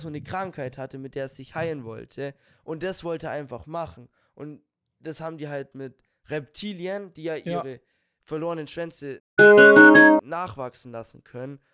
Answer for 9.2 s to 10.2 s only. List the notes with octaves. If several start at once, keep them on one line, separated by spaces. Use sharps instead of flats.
G#3 F#6
C#4 F#6
D#4 F#6
D#4 G#6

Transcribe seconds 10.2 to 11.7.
nachwachsen lassen können,